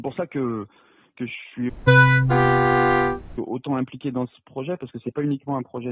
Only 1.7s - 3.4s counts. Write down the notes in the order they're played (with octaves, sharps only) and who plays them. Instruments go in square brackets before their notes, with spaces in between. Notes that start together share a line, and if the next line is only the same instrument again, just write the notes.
[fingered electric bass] C3 [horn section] B4
[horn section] B3 F4 G4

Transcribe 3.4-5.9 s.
autant impliqué dans ce projet parce que c'est pas uniquement un projet